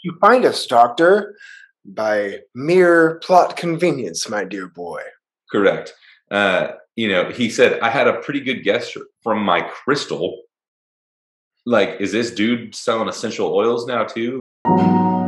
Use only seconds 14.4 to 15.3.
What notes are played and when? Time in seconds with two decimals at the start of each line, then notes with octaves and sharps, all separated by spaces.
14.65 G#2 F#3 B3 A#5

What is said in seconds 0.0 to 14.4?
you find us, Doctor? By mere plot convenience, my dear boy. Correct. Uh, you know, he said I had a pretty good guess from my crystal. Like is this dude selling essential oils now too?